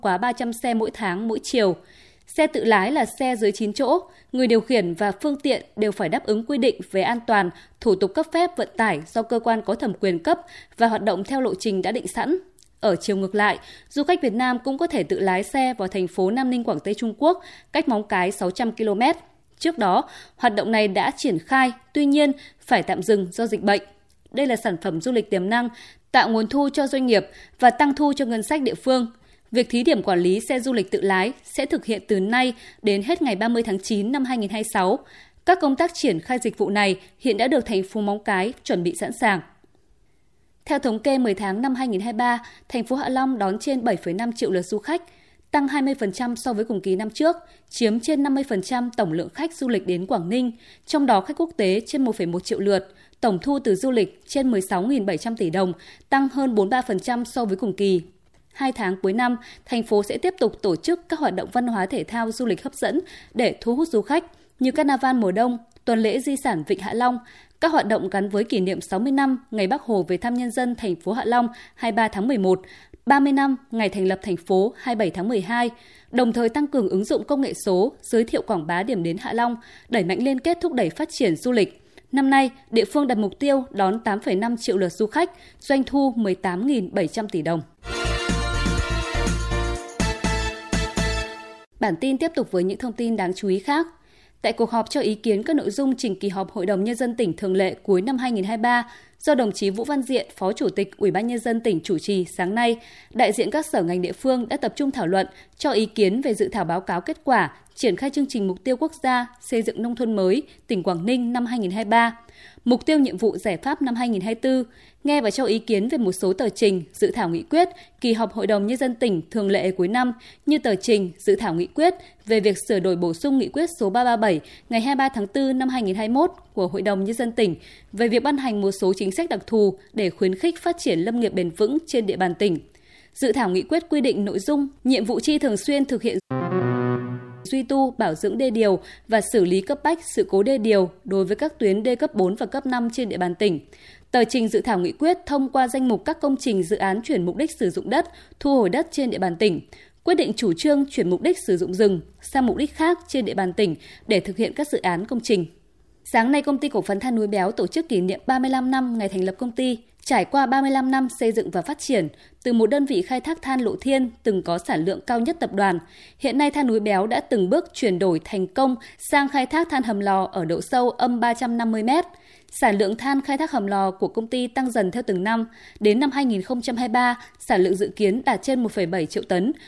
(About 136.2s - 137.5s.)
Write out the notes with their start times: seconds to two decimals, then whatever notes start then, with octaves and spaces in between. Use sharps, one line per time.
136.31 C3
136.41 F3
136.51 F#3
136.61 B2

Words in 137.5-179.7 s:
duy tu, bảo dưỡng đê điều và xử lý cấp bách sự cố đê điều đối với các tuyến đê cấp 4 và cấp 5 trên địa bàn tỉnh. Tờ trình dự thảo nghị quyết thông qua danh mục các công trình dự án chuyển mục đích sử dụng đất, thu hồi đất trên địa bàn tỉnh, quyết định chủ trương chuyển mục đích sử dụng rừng sang mục đích khác trên địa bàn tỉnh để thực hiện các dự án công trình. Sáng nay, công ty cổ phần than núi béo tổ chức kỷ niệm 35 năm ngày thành lập công ty Trải qua 35 năm xây dựng và phát triển, từ một đơn vị khai thác than lộ thiên từng có sản lượng cao nhất tập đoàn, hiện nay than núi béo đã từng bước chuyển đổi thành công sang khai thác than hầm lò ở độ sâu âm 350 m. Sản lượng than khai thác hầm lò của công ty tăng dần theo từng năm. Đến năm 2023, sản lượng dự kiến đạt trên 1,7 triệu tấn,